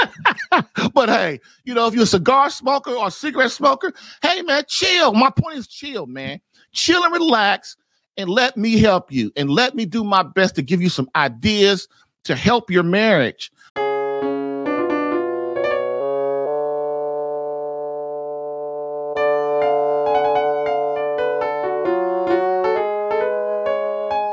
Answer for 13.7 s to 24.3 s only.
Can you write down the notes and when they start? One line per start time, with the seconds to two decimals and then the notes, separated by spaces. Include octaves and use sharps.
13.76 C#3 G#4
14.21 C#3 C#4
14.66 B2 D4
14.78 F4
14.90 D4
15.12 F4
15.56 B2 C#5
15.64 D5
15.71 C#5
16.01 C#3
16.46 D3
19.15 D3 D5
19.62 F5
20.06 G#5
20.15 F#5
20.24 G#5
20.35 F#5
20.66 F5
20.96 D5
21.18 B4
21.41 A4
21.63 F#4
21.85 F#3 F4
22.27 F4
22.30 F#4
22.64 A4
22.75 G#3 G#4
23.11 A4
23.21 B4
23.66 C#5
24.11 G#5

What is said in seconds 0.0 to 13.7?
but hey, you know, if you're a cigar smoker or cigarette smoker, hey man, chill. My point is chill, man. Chill and relax and let me help you and let me do my best to give you some ideas to help your marriage,